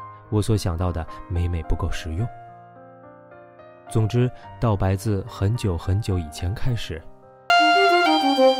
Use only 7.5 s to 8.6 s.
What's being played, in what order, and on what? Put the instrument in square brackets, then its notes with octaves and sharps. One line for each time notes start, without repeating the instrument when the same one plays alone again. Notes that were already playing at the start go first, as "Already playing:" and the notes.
Already playing: [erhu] F5
[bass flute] D#4
G4
F4
[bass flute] D#4 [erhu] G5
[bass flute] C#4
C4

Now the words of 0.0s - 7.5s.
我所想到的每每不够实用。总之，道白自很久很久以前开始，